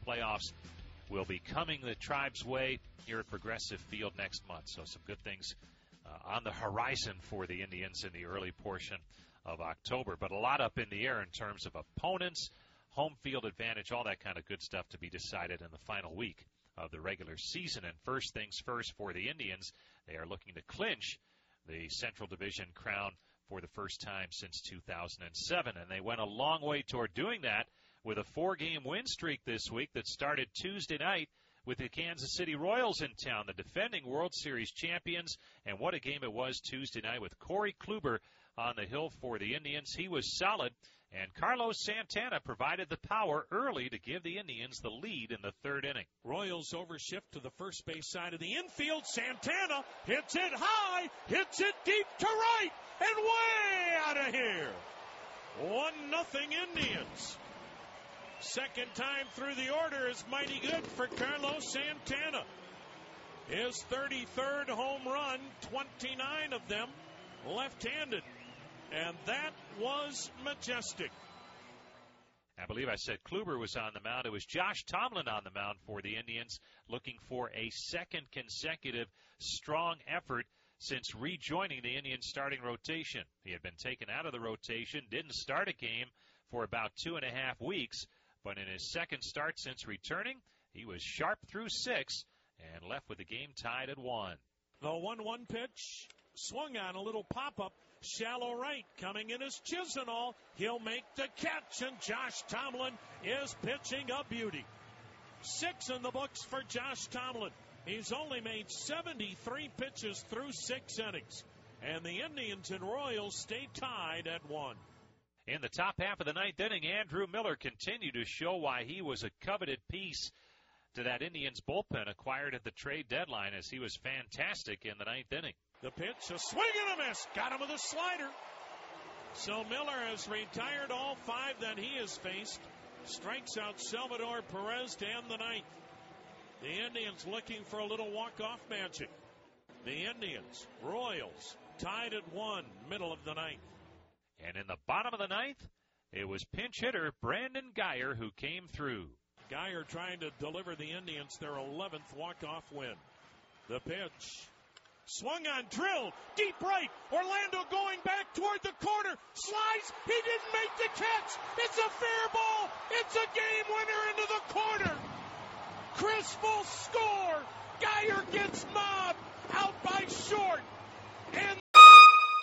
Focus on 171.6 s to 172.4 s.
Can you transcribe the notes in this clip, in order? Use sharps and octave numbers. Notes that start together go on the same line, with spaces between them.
D#6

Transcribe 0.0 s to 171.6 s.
playoffs will be coming the Tribe's way here at Progressive Field next month. So some good things uh, on the horizon for the Indians in the early portion of October. But a lot up in the air in terms of opponents home field advantage, all that kind of good stuff to be decided in the final week of the regular season. And first things first for the Indians, they are looking to clinch the Central Division crown for the first time since 2007. And they went a long way toward doing that with a four game win streak this week that started Tuesday night with the Kansas City Royals in town, the defending World Series champions. And what a game it was Tuesday night with Corey Kluber on the hill for the Indians. He was solid, and Carlos Santana provided the power early to give the Indians the lead in the third inning. Royals overshift to the first base side of the infield. Santana hits it high, hits it deep to right, and way out of here. One nothing Indians. Second time through the order is mighty good for Carlos Santana. His 33rd home run, 29 of them left-handed. And that was majestic. I believe I said Kluber was on the mound. It was Josh Tomlin on the mound for the Indians, looking for a second consecutive strong effort since rejoining the Indians starting rotation. He had been taken out of the rotation, didn't start a game for about two and a half weeks, but in his second start since returning, he was sharp through six and left with the game tied at one. The 1 1 pitch swung on a little pop up, shallow right, coming in as Chisenhall. He'll make the catch, and Josh Tomlin is pitching a beauty. Six in the books for Josh Tomlin. He's only made 73 pitches through six innings. And the Indians and Royals stay tied at one. In the top half of the ninth inning, Andrew Miller continued to show why he was a coveted piece to that Indians bullpen acquired at the trade deadline as he was fantastic in the ninth inning. The pitch, a swing and a miss. Got him with a slider. So Miller has retired all five that he has faced. Strikes out Salvador Perez to end the ninth. The Indians looking for a little walk-off magic. The Indians, Royals, tied at one, middle of the ninth. And in the bottom of the ninth, it was pinch hitter Brandon Guyer who came through. Guyer trying to deliver the Indians their 11th walk-off win. The pitch. Swung on, drill, deep right. Orlando going back toward the corner. Slides. He didn't make the catch. It's a fair ball. It's a game winner into the corner. Crisp will score. Guyer gets mobbed out by short. And